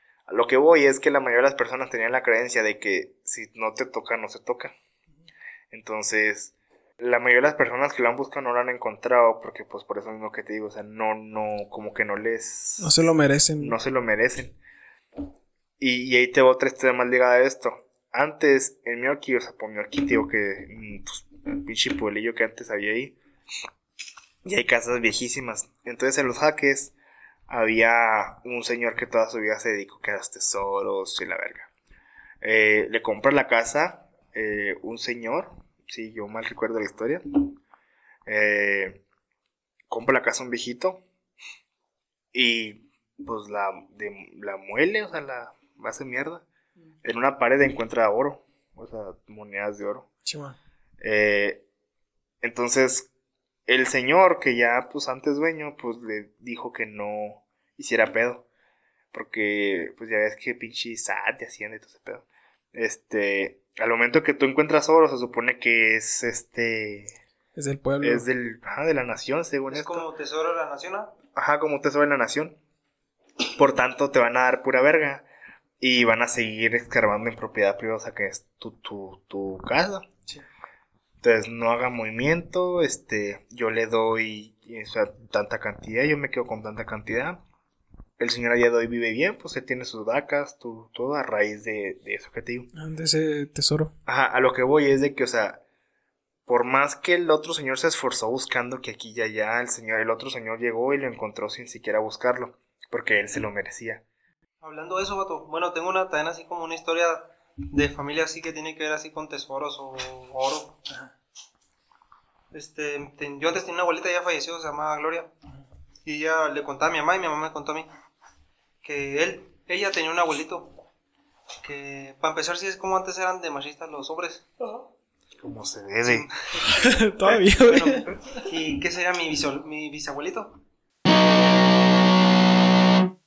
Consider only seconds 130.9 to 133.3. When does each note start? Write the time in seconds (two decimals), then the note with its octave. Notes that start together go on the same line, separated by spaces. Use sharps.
131.06 F#3 D#4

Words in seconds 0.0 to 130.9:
A lo que voy es que la mayoría de las personas tenían la creencia de que si no te toca, no se toca. Entonces, la mayoría de las personas que lo han buscado no lo han encontrado porque pues por eso mismo que te digo, o sea, no, no, como que no les No se lo merecen. no se lo merecen. Y, y ahí te va otra historia más ligada a esto. Antes, en Miyoki, o sea, por Miyoki, digo que, mm, pues, el pinche pueblillo que antes había ahí, y hay casas viejísimas. Entonces, en los jaques, había un señor que toda su vida se dedicó a los tesoros y la verga. Eh, le compra la casa, eh, un señor, si yo mal recuerdo la historia, eh, compra la casa a un viejito, y pues la, de, la muele, o sea, la hace mierda. En una pared encuentra oro, o sea, monedas de oro. Eh, entonces, el señor que ya, pues antes dueño, pues le dijo que no hiciera pedo. Porque, pues ya ves que pinche SAT y hacienda y todo ese pedo. Este, al momento que tú encuentras oro, se supone que es este, Es del pueblo. es del, ajá, de la nación, según Es esto. como tesoro de la nación, ¿no? Ajá, como tesoro de la nación. Por tanto, te van a dar pura verga. Y van a seguir escarbando en propiedad privada, o sea, que es tu, tu, tu casa. Sí. Entonces, no haga movimiento, este, yo le doy o sea, tanta cantidad, yo me quedo con tanta cantidad. El señor a día de hoy vive bien, pues él tiene sus vacas, tu- todo a raíz de, de eso que te digo. Ah, De ese tesoro. Ajá, a lo que voy es de que, o sea, por más que el otro señor se esforzó buscando que aquí y allá, el señor, el otro señor llegó y lo encontró sin siquiera buscarlo, porque él se lo merecía. Hablando de eso, vato, bueno, tengo una también así como una historia de familia así que tiene que ver así con tesoros o oro. Este, ten- yo antes tenía una abuelita, ya falleció, se llamaba Gloria. Y ella le contaba a mi mamá y mi mamá me contó a mí que él, ella tenía un abuelito que, para empezar, sí es como antes eran de machistas los hombres. Como se debe. Todavía. Bueno, ¿y qué sería mi, biso- mi bisabuelito?